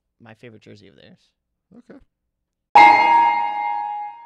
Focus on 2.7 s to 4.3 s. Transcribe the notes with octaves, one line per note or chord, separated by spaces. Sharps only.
G#5 A#5 C7